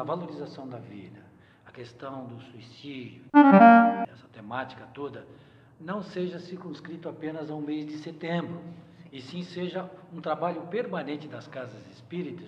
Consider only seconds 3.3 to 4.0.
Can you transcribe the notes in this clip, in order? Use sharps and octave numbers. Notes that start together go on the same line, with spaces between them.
D4
C#4
G3
A#3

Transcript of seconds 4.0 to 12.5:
essa temática toda, não seja circunscrito apenas ao mês de setembro, e sim seja um trabalho permanente das casas espíritas,